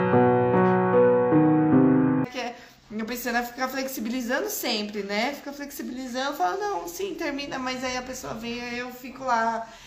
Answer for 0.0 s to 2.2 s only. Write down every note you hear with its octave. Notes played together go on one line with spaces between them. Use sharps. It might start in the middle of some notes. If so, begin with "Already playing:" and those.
Already playing: B2 F#3
B2
F#3
B3
D#3
C3